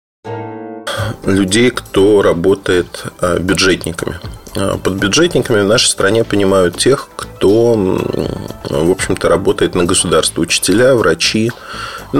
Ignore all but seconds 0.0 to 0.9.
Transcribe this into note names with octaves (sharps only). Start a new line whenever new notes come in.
A2 A#3 D#4